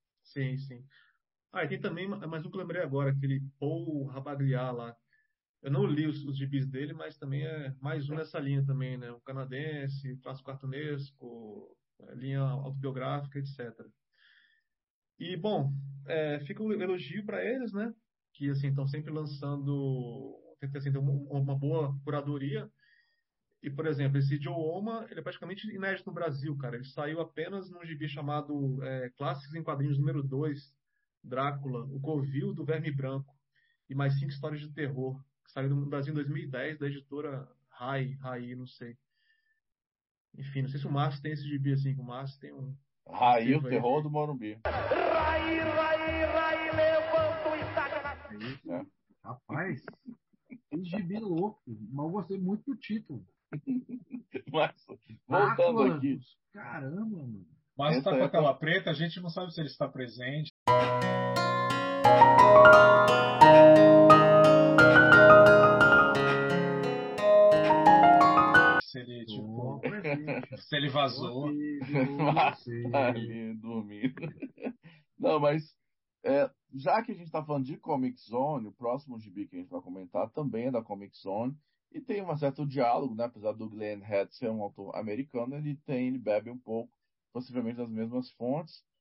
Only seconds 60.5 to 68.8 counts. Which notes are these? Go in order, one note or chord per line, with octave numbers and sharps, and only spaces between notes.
B2 B5
F#3
F4
C#4
B2 G#5
A#5
G#3 B5
C#6
F6
F4 D#6
B3
D#3 A#5
G#3
D#3 D#6
C#4
B2 F6
F#6
G#3 F6
D#6
G#4 F6
D#6
C#4 F6
F6
D#6
C#3
F3
B3
G#3
D#3
A#5
F#3 G#5
F5
F4 C#6
D#6
B3 F#6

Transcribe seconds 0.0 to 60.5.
Sim, sim. Ah, e tem também mais um que eu lembrei agora, aquele Paul Rabagliar lá. Eu não li os, os gibis dele, mas também é mais um nessa linha também, né? Um canadense, traço cartunesco, é, linha autobiográfica, etc. E, bom, é, fica o elogio para eles, né? Que, assim, estão sempre lançando, tenta assim, ter uma, uma boa curadoria. E, por exemplo, esse Joe Oma, ele é praticamente inédito no Brasil, cara. Ele saiu apenas num gibi chamado é, Clássicos em Quadrinhos número 2, Drácula, O Covil do Verme Branco e mais cinco histórias de terror, que saiu no Brasil em 2010, da editora Rai, Rai, não sei. Enfim, não sei se o Márcio tem esse gibi assim, que o Márcio tem um. Raí, o terror foi. do Morumbi. É. Rapaz, que gibi louco. Mas eu gostei muito do título. Mas, voltando Drácula, aqui, Caramba, mano. Mas Essa tá com é aquela preta, a gente não sabe se ele está presente,